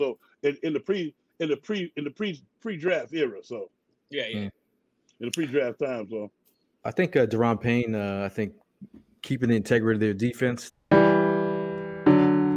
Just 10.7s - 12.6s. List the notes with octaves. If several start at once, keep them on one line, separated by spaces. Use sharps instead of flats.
E3 G3
D3 F#3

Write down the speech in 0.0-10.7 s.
So in, in the pre in the pre in the pre pre draft era, so Yeah, yeah. In the pre draft time, so I think uh, Daron Payne. Uh, I think keeping the integrity of their defense.